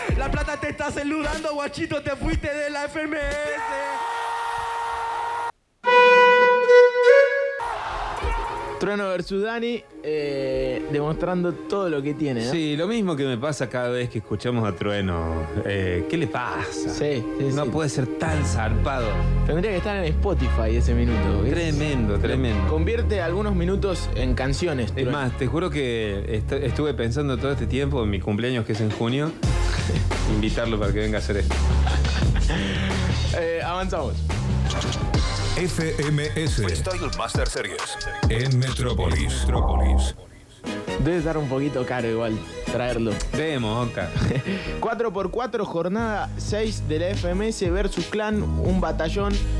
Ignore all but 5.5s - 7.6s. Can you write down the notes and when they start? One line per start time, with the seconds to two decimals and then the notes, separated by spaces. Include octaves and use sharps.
5.85 B4
6.63 A#4
6.67 B4
7.03 B4
7.09 C#5